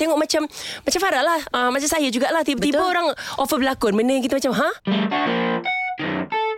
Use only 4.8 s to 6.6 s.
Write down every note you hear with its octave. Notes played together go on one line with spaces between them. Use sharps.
G3 A3
D4 F#4
F3 A#3
F#5
F#2 D#3
A4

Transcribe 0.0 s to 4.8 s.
Tengok macam macam Farah lah, uh, macam saya jugalah tiba-tiba Betul. orang offer berlakon, benda yang kita macam ha?